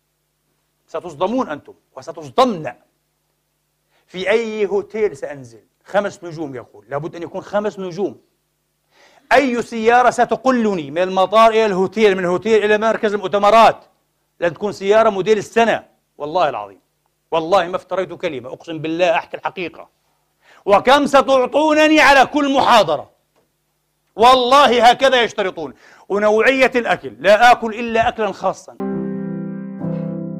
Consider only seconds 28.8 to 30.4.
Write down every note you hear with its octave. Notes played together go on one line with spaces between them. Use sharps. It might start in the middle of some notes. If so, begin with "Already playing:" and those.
Already playing: G3 C4 G4
E3
G2 E3 G3 C4 E4 C5